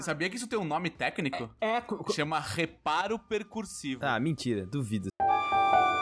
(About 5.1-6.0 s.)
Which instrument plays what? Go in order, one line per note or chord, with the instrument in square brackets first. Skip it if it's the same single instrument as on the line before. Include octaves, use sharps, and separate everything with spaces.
[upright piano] G5
[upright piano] G#5 [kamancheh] D6
[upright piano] G5
F#5